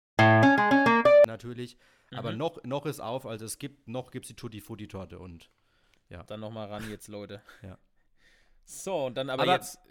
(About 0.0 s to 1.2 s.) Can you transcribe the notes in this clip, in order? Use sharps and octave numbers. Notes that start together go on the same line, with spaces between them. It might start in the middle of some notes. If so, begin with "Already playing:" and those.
A2
C#4
G#3
C#4
A#3
D5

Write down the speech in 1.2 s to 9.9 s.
natürlich. Mhm. Aber noch, noch ist auf, also es gibt, noch gibt es die Tutti Frutti Torte und ja. Dann nochmal ran jetzt, Leute. ja. So, und dann aber, aber jetzt.